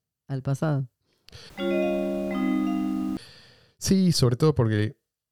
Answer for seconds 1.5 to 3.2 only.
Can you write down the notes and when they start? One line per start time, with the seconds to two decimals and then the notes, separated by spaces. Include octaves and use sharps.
1.58 G3 C#4 F4 C#5
1.71 D#5
1.82 F5
2.31 G3 C4 D#4
2.67 F5